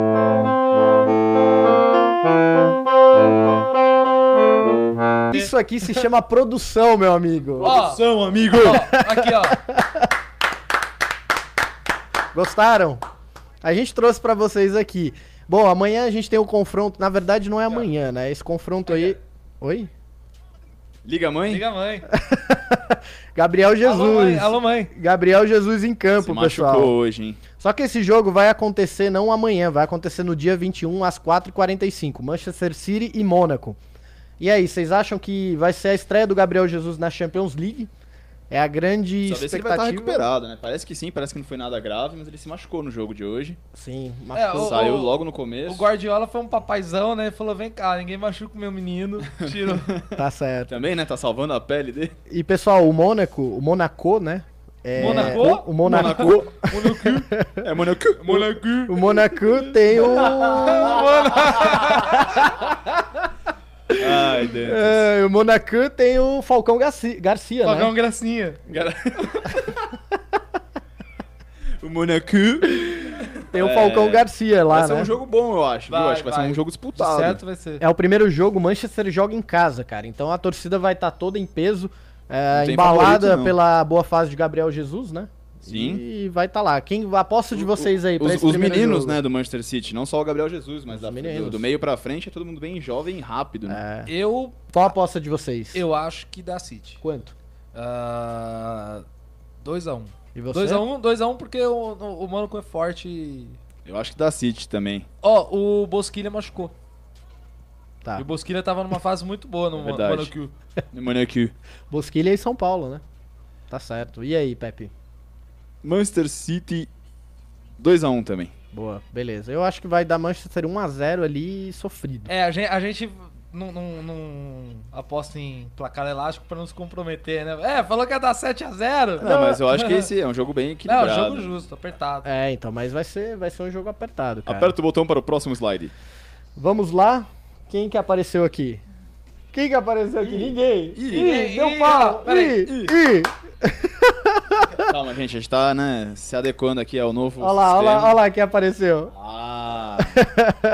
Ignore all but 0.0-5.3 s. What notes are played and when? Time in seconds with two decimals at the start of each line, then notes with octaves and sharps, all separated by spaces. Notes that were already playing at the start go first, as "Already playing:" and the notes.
Already playing: A2
0.13 C4
0.43 C4
0.74 A2
1.04 A2
1.34 C4
1.64 A#3
1.93 F4
2.24 E3
2.54 C4
2.85 C4
3.15 A2
3.45 C4
3.74 C4
4.05 C4
4.34 A3
4.65 A#2
4.94 A#2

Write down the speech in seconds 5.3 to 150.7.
isso aqui se chama produção, meu amigo. Ó, São, amigo! aqui, ó. Gostaram? A gente trouxe pra vocês aqui. Bom, amanhã a gente tem o confronto. Na verdade, não é amanhã, né? Esse confronto aí. Oi? Liga, mãe? Liga a mãe. Gabriel Jesus. Alô, mãe. Alô, mãe. Gabriel Jesus em Se campo, machucou pessoal. hoje, hein? Só que esse jogo vai acontecer não amanhã, vai acontecer no dia 21 às 4h45. Manchester City e Mônaco. E aí, vocês acham que vai ser a estreia do Gabriel Jesus na Champions League? É a grande Saber se ele vai estar expectativa. recuperado, né? Parece que sim, parece que não foi nada grave, mas ele se machucou no jogo de hoje. Sim, É, machucou. o- Saiu logo no começo. O Guardiola foi um papaizão, né? Ele falou: vem cá, ninguém machuca o meu menino. Tirou. Tá certo. Também, né? Tá salvando a pele dele. E pessoal, o Mônaco, o Monaco, né? É, Monaco? O, o Monaco. É Monaco. Monaco. O Monaco tem o. Dantas. É, o Monacan tem o Falcão Garcia, Garcia Pagar um né? gracinha. Cara- o Monaco. Tem o É, Falcão Garcia lá, Vai ser né? um jogo bom, eu acho. Vai, Acho que vai, vai. ser um jogo disputado. Certo vai ser. É o primeiro jogo, o Manchester joga em casa, cara. Então a torcida vai estar toda em peso, é, embalada favorito, pela boa fase de Gabriel Jesus, né? Sim. E vai estar lá. Quem aposta de vocês aí pra Os, esse os meninos, jogo? né, do Manchester City. Não só o Gabriel Jesus, mas da- do, do meio pra frente é todo mundo bem jovem e rápido, né? É. Eu, Qual a aposta de vocês? eu acho que dá City. Quanto? Ah, 2x1. E você? 2x1, 2x1 porque o, o, Mônaco é forte. e- Eu acho que dá City também. Ó, o Bosquilha machucou. Tá. E o Bosquilha tava numa fase muito boa no É. No Monaco. Bosquilha e São Paulo, né? Tá certo. E aí, Pepe? Manchester City 2x1 também. Boa, beleza. Eu acho que vai dar Manchester 1x0 ali sofrido. É, a gente, a gente não, não- não aposta em placar elástico pra não se comprometer, né? É, falou que ia dar 7x0. Não, mas eu acho que esse é um jogo bem Não, equilibrado. jogo justo, apertado. É, então, mas vai ser, vai ser um jogo apertado, cara. Aperta o botão para o próximo slide. Vamos lá. Quem que apareceu aqui? Quem que apareceu aqui? Ninguém. Ih, Ih, deu ih, pau. ó, peraí. Calma, gente, a gente tá, né, se adequando aqui ao novo Olha lá, olha lá, olha lá quem apareceu. Ah,